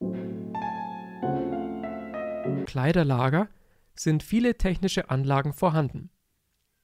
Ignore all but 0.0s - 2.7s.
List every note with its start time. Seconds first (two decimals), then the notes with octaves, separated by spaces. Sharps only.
0.01 B1 A2 F#3 A3 C4
0.55 A5
0.62 G#5
1.22 D2 C#3 F3 A3 C4 F#5
1.52 F5
1.83 E5
2.14 D#5
2.44 C#3 F#3 A3 E5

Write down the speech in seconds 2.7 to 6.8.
Kleiderlager sind viele technische Anlagen vorhanden.